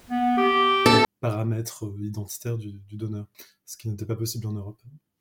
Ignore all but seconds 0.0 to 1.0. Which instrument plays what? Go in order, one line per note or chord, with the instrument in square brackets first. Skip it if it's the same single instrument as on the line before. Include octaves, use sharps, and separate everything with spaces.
[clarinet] B3
G4
[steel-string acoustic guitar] A4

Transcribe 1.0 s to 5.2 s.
paramètres euh, identitaires du, du donneur, ce qui n'était pas possible en Europe.